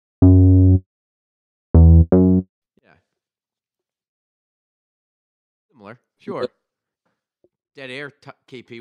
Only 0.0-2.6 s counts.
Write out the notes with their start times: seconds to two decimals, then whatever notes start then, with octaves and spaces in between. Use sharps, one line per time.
0.22 F#2
1.74 E2
2.12 F#2